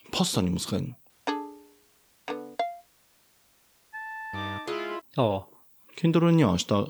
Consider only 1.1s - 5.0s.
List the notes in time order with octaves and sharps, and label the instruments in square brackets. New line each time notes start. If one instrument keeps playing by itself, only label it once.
[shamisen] D4 G#4 A4
D3 B3
F5
[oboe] A5
[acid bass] G2 [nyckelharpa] D#4 D6
[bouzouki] G#3 [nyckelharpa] E4 B5 [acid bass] F4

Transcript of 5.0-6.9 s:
あケンタロウには明日、